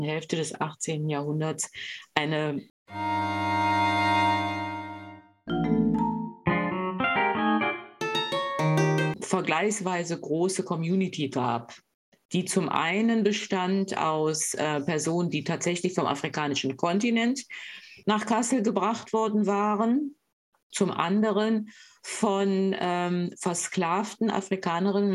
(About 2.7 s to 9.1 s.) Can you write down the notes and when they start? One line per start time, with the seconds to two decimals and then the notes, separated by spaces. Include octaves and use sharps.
2.92 G2 D#4 F5 A#5
5.48 A#1 E3 F4 F#5
5.64 A3 B3 A4
5.94 A5 A#5
6.47 F3 G#3 D4 F4
6.72 F#3
7.00 C4 F5
7.15 G#3 G4 A#4
7.35 A3 D#4 G#5
7.61 F4 F#4 G#4 D5
8.01 A4
8.15 A#5
8.32 C#5
8.59 D#3
8.77 G4
8.98 C5